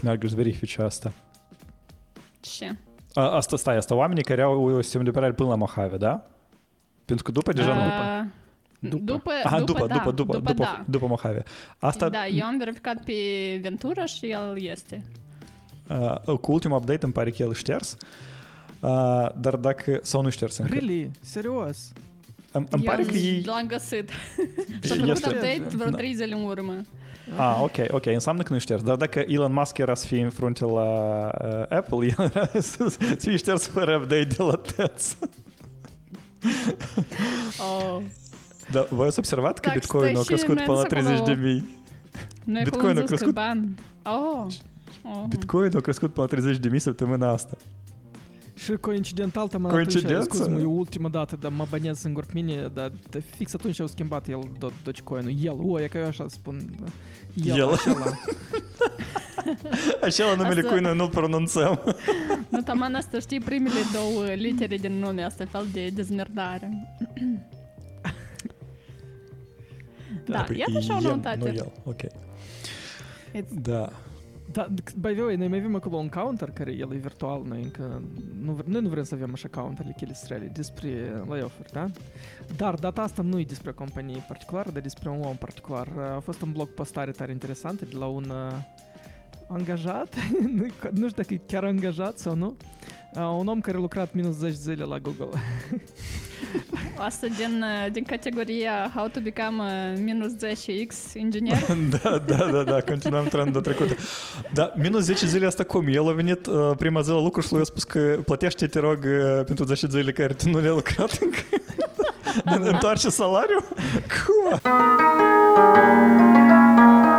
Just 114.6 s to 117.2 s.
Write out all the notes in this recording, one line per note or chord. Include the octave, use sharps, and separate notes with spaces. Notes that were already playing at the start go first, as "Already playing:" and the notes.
B3
A#4
D#4
G#4
G3
A#2
F4
C#4
E4
A#3
D#4